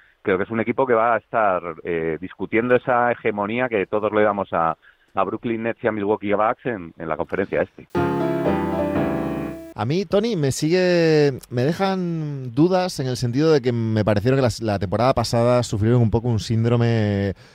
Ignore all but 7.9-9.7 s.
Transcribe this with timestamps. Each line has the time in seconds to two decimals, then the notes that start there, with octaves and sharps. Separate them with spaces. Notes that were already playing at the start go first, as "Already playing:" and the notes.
7.95 C#2 C#3 F3
8.20 E4
8.45 F2 E3 G3 D4
8.72 E4
8.79 D4
8.95 D2 C#3 E3 G3 E4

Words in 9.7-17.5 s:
A mí, Tony, me sigue, me dejan dudas en el sentido de que me parecieron que la temporada pasada sufrieron un poco un síndrome